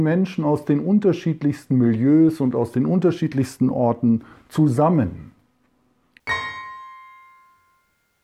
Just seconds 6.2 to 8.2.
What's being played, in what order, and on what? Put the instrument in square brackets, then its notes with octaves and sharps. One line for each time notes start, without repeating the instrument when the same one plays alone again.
[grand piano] C6 A#6 C#7